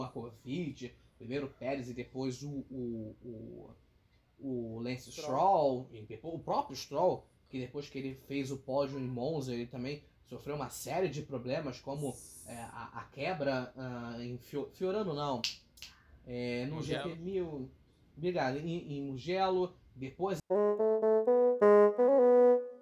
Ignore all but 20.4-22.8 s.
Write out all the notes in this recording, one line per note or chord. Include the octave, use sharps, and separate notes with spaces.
F#3
G#3
A3
A3
B3
G#3
B3
C#4
B3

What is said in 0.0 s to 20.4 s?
a Covid, primeiro o Pérez e depois o, o, o, o Lance Stroll, Stroll o próprio Stroll, que depois que ele fez o pódio em Monza, ele também sofreu uma série de problemas, como é, a, a, quebra uh, em Fiorano, não, é, no GP 1000, obrigado, em, em Mugello, depois